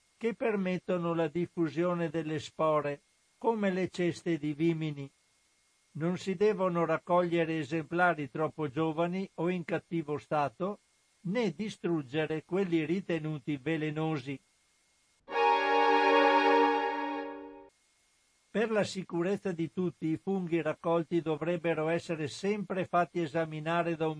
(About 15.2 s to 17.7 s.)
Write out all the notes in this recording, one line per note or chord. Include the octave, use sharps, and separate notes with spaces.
D4 G4 A#4 C#5 G#5 A#5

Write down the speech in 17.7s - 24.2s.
Per la sicurezza di tutti i funghi raccolti dovrebbero essere sempre fatti esaminare da un